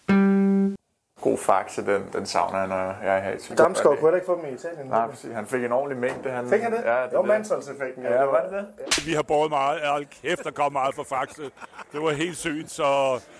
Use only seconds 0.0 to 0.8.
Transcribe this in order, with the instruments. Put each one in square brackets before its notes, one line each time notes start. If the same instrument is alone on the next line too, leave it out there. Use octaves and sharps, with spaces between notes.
[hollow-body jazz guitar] G3